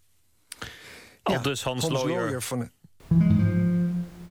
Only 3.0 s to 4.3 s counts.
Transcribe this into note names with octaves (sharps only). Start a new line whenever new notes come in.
E3
G#3
G#2
F3